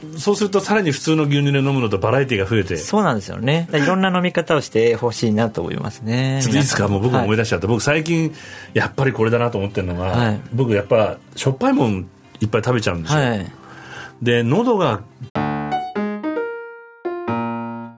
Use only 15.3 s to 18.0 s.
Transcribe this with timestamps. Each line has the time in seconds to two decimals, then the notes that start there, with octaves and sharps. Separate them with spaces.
15.35 D2
15.72 F#5
15.95 G#3
16.23 D#4
16.36 A#4
17.05 F4
17.28 A#2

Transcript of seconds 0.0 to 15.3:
なそうするとさらに普通の牛乳で飲むのとバラエティが増えて。ちょそうなんですよね。いろんな飲み方をしてほしいなと思いますね。っといいですかもう僕も思い出出しちゃって、僕最近やっぱりこれだなと思ってるのが、はい。僕やっぱしょっぱいもんいっぱい食べちゃうんですよ、はい。で喉が